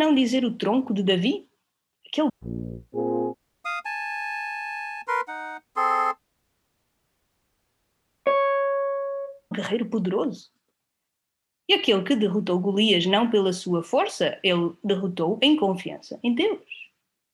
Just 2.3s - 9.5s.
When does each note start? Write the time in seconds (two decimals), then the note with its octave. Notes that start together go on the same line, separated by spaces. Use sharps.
2.44 A#1
2.94 A#2 C4 F4 G#4
3.65 F5 D#6
3.85 G#5 A5
5.08 A#4 B4 C6
5.28 D#4 F#5
5.76 C4 G#4 A4 C6
8.27 C#5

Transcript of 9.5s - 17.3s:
guerreiro poderoso? Aquele que derrotou Golias não pela sua força, ele derrotou em confiança em Deus.